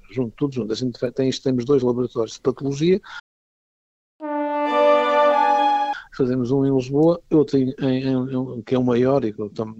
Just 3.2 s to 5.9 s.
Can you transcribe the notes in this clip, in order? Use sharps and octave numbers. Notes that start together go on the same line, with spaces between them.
D4
B3 D5
G#5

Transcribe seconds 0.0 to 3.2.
Junto, tudo junto. A gente tem, temos dois laboratórios de patologia,